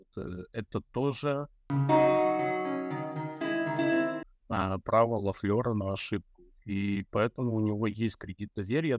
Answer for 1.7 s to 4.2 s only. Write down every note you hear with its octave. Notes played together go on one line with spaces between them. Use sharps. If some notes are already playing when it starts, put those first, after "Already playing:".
Already playing: C#3
F#3 D#4 F#4
F#3
F#3
C#4
D#3
D#3
G#3 E4
D#3
E4
C4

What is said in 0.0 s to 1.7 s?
э, это тоже